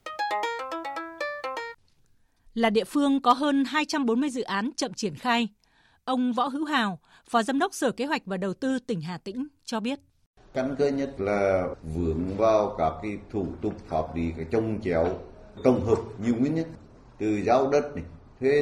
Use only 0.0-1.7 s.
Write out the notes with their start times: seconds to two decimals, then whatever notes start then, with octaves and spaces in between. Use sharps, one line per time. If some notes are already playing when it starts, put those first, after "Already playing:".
0.06 D#5
0.19 G#5
0.31 G#3
0.43 A#4
0.59 C4
0.72 E4
0.85 C#4
0.96 E4
1.20 D5
1.44 C4
1.57 A#4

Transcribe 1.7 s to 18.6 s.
là địa phương có hơn 240 dự án chậm triển khai. Ông Võ Hữu Hào, Phó Giám đốc Sở Kế hoạch và Đầu tư tỉnh Hà Tĩnh cho biết. Căn cơ nhất là vướng vào các cái thủ tục pháp lý cái trông chéo tổng hợp nhiều nguyên nhân từ giao đất này thuê